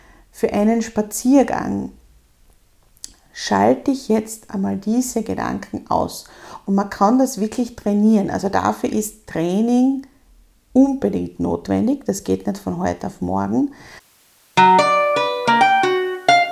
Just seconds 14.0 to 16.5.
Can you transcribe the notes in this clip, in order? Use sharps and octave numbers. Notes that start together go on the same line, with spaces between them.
F#3
D5
B4
A#3
G5
F#4
F5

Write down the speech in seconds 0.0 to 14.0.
für einen Spaziergang schalte ich jetzt einmal diese Gedanken aus. Und man kann das wirklich trainieren. Also dafür ist Training unbedingt notwendig. Das geht nicht von heute auf morgen.